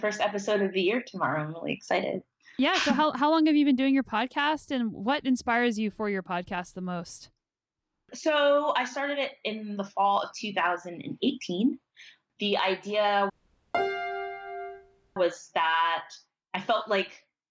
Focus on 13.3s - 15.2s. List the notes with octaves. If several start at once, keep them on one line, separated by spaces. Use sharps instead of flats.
G4 F5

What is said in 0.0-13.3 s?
first episode of the year tomorrow. I'm really excited. Yeah. So, how, how long have you been doing your podcast and what inspires you for your podcast the most? So, I started it in the fall of 2018. The idea